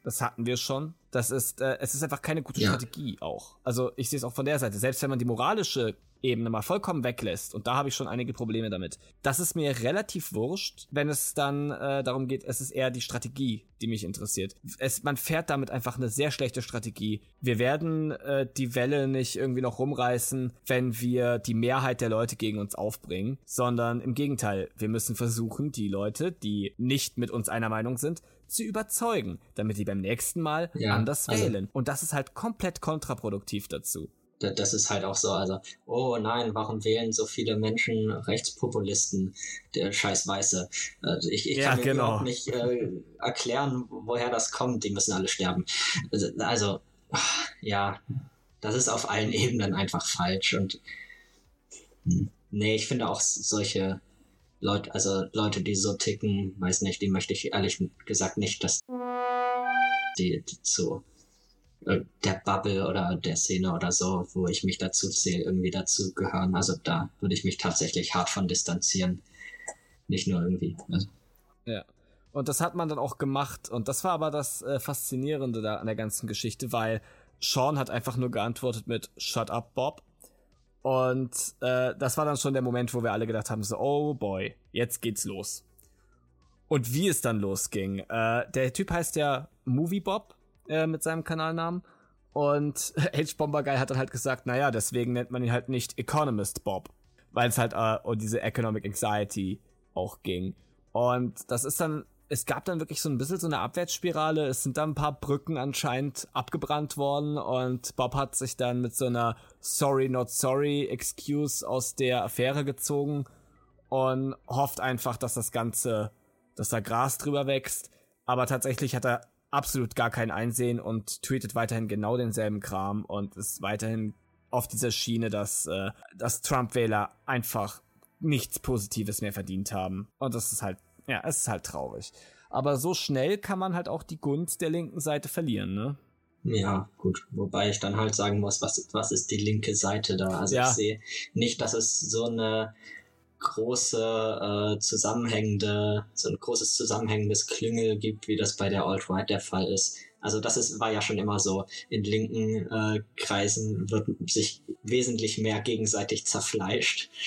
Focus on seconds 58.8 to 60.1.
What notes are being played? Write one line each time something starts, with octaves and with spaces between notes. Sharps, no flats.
B3
G5